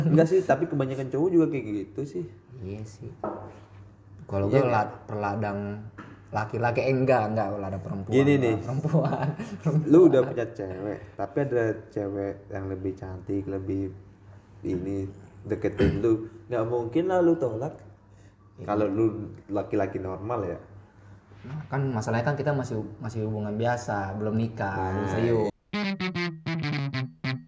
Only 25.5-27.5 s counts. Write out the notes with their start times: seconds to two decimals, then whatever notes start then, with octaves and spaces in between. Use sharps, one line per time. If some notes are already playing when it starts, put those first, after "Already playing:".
25.74 G#3
25.84 G3
26.01 F#3
26.15 F3
26.47 E3
26.63 D3
26.73 D3
26.78 C#3
26.94 C3
27.25 C3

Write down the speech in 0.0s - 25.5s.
Enggak sih tapi kebanyakan cowok juga kayak gitu sih. Iya sih. Kalau gue lad, perladang laki-laki eh, enggak enggak ladang perempuan. Gini nih. perempuan. Lu udah punya cewek tapi ada cewek yang lebih cantik lebih ini deketin lu nggak mungkin lah lu tolak. Kalau lu laki-laki normal ya. Nah, kan masalahnya kan kita masih masih hubungan biasa belum nikah belum Nah, serius.